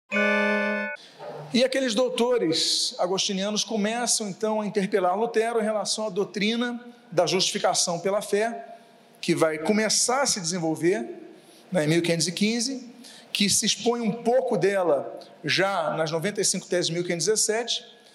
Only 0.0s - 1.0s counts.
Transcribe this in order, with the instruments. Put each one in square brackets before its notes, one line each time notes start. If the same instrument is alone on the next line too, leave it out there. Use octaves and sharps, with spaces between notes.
[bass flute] G#3 [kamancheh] C5 A5 [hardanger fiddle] D5 [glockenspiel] F#6 C#7 D#7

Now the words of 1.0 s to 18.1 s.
e aqueles doutores agostinianos começam então a interpelar Lutero em relação à doutrina da justificação pela fé, que vai começar a se desenvolver né, em 1515, que se expõe um pouco dela já nas 95 teses de 1517